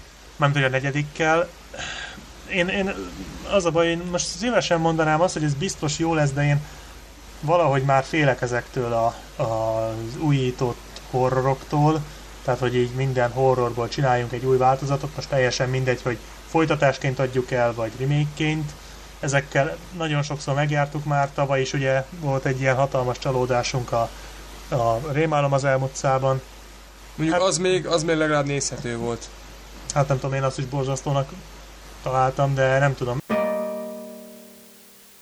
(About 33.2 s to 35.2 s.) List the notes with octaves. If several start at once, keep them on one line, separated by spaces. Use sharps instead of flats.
G3 A#3 D5 D#5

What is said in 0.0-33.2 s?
nem tudja a negyedikkel. Én, én, az a baj, én most szívesen mondanám azt, hogy ez biztos jó lesz, de én valahogy már félek ezektől a, a, az újított horroroktól, tehát hogy így minden horrorból csináljunk egy új változatot, most teljesen mindegy, hogy folytatásként adjuk el, vagy remake-ként. Ezekkel nagyon sokszor megjártuk már, tavaly is ugye volt egy ilyen hatalmas csalódásunk a, a Rémálom az elmutcában. Mondjuk Hát- az még, az még legalább nézhető volt. Hát nem tudom, én azt is borzasztónak találtam, de nem tudom.